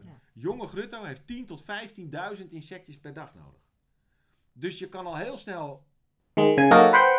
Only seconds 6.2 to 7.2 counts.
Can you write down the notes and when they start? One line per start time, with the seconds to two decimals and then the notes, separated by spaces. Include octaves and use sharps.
6.37 D#3 G#3
6.57 C#3 G#5
6.71 F#3 A#3 D#4 F#4 A4 A#4
6.93 B4 C5 F#5 G5